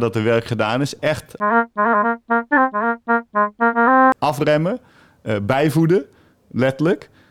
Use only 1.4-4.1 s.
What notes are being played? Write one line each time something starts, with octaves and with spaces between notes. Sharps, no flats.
G#3
A#3
G#3
A#3
G#3
A#3
A#3
D4
C4
G#3
A#3
A#3
G#3
A#3
A#3
C4